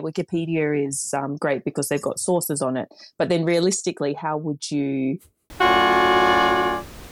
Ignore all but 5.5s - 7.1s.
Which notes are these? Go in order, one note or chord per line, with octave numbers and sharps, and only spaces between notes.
F#2 A2 F4 F#4 D5 G#5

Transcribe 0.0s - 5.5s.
Wikipedia is um, great because they've got sources on it." But then, realistically, how would you